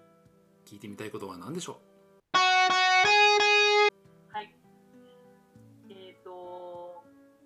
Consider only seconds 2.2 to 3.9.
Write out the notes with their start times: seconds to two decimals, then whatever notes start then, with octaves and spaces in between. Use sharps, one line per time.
2.35 F#4
2.70 F#4
3.05 G#4
3.40 G#4